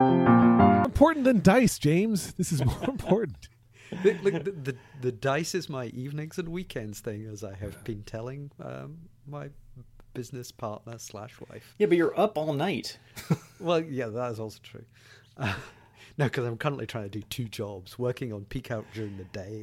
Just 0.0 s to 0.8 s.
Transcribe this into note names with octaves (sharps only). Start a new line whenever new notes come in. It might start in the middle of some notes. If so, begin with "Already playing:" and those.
Already playing: C3 G5
F3
A#2
A#2
G2 F5